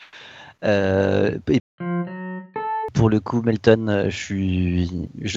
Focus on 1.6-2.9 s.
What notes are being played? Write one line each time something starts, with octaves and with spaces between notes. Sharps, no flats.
F3
F#3
A4